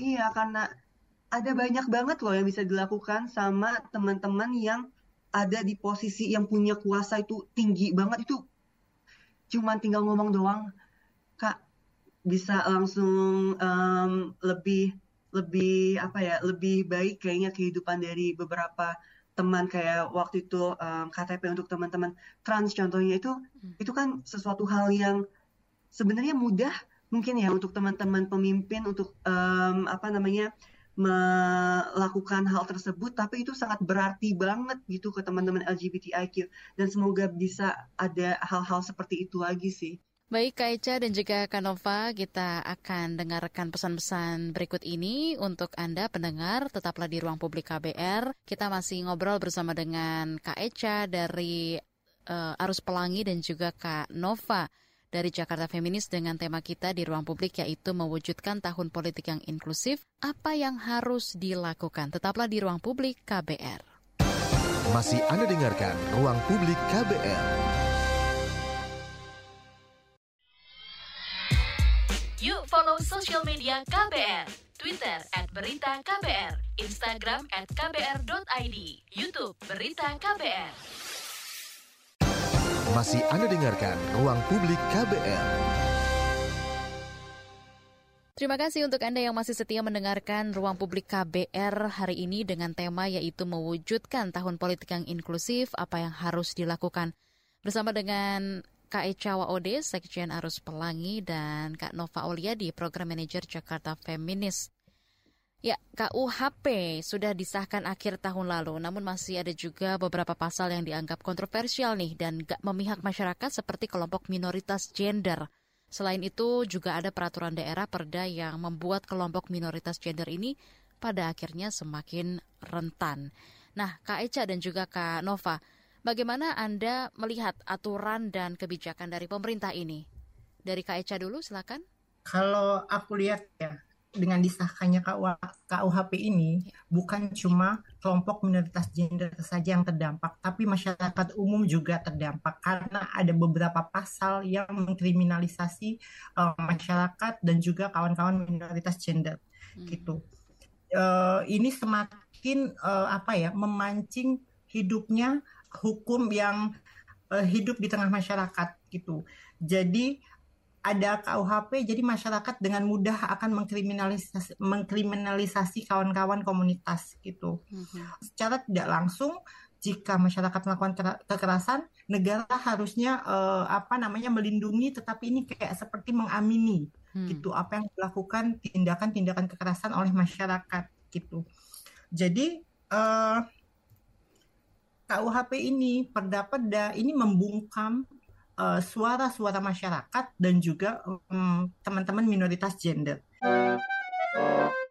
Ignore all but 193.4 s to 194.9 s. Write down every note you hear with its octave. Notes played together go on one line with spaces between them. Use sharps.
B2 G3 B3 G5
F#5
G5
G5
G5
F#5
F#5
E5
F5
D2 D3 G3 A#3 C#5
C5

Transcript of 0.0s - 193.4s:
iya karena ada banyak banget loh yang bisa dilakukan sama teman-teman yang ada di posisi yang punya kuasa itu tinggi banget itu cuman tinggal ngomong doang bisa langsung um, lebih lebih apa ya lebih baik kayaknya kehidupan dari beberapa teman kayak waktu itu um, KTP untuk teman-teman trans contohnya itu hmm. itu kan sesuatu hal yang sebenarnya mudah mungkin ya untuk teman-teman pemimpin untuk um, apa namanya melakukan hal tersebut tapi itu sangat berarti banget gitu ke teman-teman LGBTIQ dan semoga bisa ada hal-hal seperti itu lagi sih. Baik Kak Eca dan juga Kak Nova, kita akan dengarkan pesan-pesan berikut ini untuk Anda pendengar, tetaplah di ruang publik KBR. Kita masih ngobrol bersama dengan Kak dari uh, Arus Pelangi dan juga Kak Nova dari Jakarta Feminis dengan tema kita di ruang publik yaitu mewujudkan tahun politik yang inklusif, apa yang harus dilakukan. Tetaplah di ruang publik KBR. Masih Anda dengarkan Ruang Publik KBR. Yuk follow social media KBR. Twitter at Berita KBR, Instagram at KBR.id, Youtube Berita KBR. Masih Anda dengarkan Ruang Publik KBR. Terima kasih untuk Anda yang masih setia mendengarkan Ruang Publik KBR hari ini dengan tema yaitu mewujudkan tahun politik yang inklusif, apa yang harus dilakukan. Bersama dengan Kak Eca Waode, Sekjen Arus Pelangi, dan Kak Nova Oliadi, Program Manager Jakarta Feminis. Ya, KUHP sudah disahkan akhir tahun lalu, namun masih ada juga beberapa pasal yang dianggap kontroversial nih dan gak memihak masyarakat seperti kelompok minoritas gender. Selain itu, juga ada peraturan daerah perda yang membuat kelompok minoritas gender ini pada akhirnya semakin rentan. Nah, Kak Eca dan juga Kak Nova, bagaimana Anda melihat aturan dan kebijakan dari pemerintah ini? Dari Kak Eca dulu, silakan. Kalau aku lihat ya, dengan disahkannya KUHP ini ya. bukan cuma kelompok minoritas gender saja yang terdampak, tapi masyarakat umum juga terdampak karena ada beberapa pasal yang mengkriminalisasi uh, masyarakat dan juga kawan-kawan minoritas gender hmm. gitu. Uh, ini semakin uh, apa ya memancing hidupnya hukum yang uh, hidup di tengah masyarakat gitu. Jadi ada KUHP jadi masyarakat dengan mudah akan mengkriminalisasi mengkriminalisasi kawan-kawan komunitas gitu. Mm-hmm. Secara tidak langsung jika masyarakat melakukan kekerasan, negara harusnya uh, apa namanya melindungi tetapi ini kayak seperti mengamini hmm. gitu apa yang dilakukan tindakan-tindakan kekerasan oleh masyarakat gitu. Jadi uh, KUHP ini perda-perda ini membungkam Eh, suara-suara uh, masyarakat dan juga um, teman-teman minoritas gender